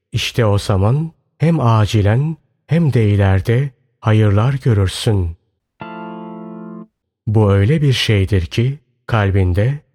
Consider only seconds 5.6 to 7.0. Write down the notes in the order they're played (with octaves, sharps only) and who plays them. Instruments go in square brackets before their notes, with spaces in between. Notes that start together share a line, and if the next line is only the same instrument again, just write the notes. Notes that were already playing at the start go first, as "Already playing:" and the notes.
[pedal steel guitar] F3 A3 E4 F5 A5